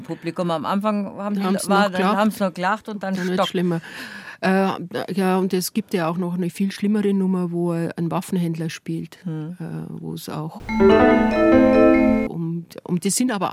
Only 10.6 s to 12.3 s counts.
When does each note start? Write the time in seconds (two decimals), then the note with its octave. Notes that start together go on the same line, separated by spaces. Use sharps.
10.69 A3
10.80 G3
10.89 A3 D#4 A4 E5
10.99 B3
11.11 A3
11.31 E4 A4 D#5
11.52 A3 C4
11.73 E4 A4 D#5
11.94 A3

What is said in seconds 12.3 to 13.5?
um, um, das sind aber